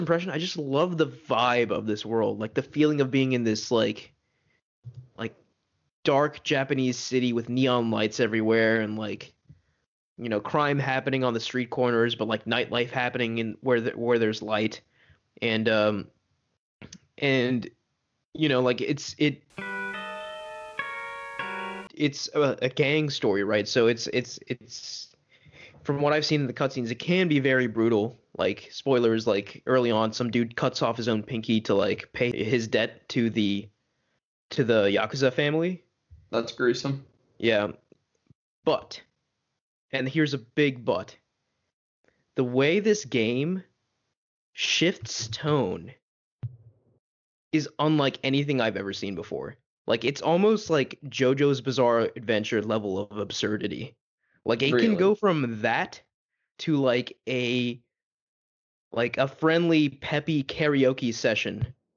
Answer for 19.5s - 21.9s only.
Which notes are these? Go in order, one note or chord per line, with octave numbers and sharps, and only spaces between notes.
G3 B4
A4 D#5
A#4 C#5
G3 F#4 A#4 B4 C#5